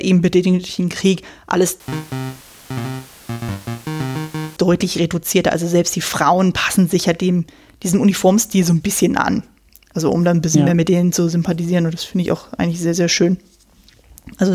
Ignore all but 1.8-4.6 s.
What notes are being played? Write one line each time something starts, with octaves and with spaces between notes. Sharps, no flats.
C3
D#3
C3
C3
A#2
C3
A#2
A#2
G2
A#2
D#3
C3
D#3
D#3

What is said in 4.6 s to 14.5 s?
deutlich reduzierter, also selbst die Frauen passen sich ja dem, diesem Uniformstil so ein bisschen an. Also um dann ein bisschen Ja. mehr mit denen zu sympathisieren. Und das finde ich auch eigentlich sehr, sehr schön. Also